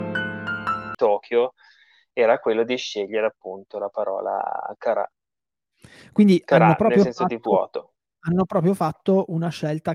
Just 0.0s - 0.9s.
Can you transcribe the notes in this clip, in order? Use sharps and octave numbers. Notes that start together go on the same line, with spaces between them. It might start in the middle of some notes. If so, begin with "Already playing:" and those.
Already playing: G#2 F3 A3
F#6
F6
E6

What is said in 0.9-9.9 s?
Tokyo, era quello di scegliere appunto la parola kara. Quindi Carà, hanno proprio nel senso fatto, di vuoto. Hanno proprio fatto una scelta